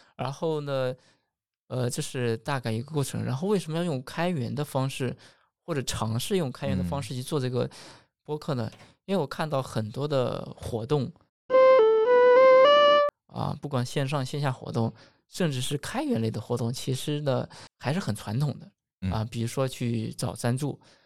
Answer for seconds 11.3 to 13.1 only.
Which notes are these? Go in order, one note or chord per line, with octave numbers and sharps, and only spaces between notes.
C5
A4
B4
C5
D5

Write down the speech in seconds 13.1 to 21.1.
啊，不管线上线下活动，甚至是开源类的活动，其实呢还是很传统的啊，比如说去找赞助，